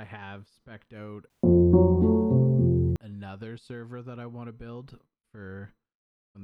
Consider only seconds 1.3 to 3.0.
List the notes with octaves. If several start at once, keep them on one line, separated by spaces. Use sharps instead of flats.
F2
F#3
A3
C3
F2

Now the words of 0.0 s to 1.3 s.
I have specked out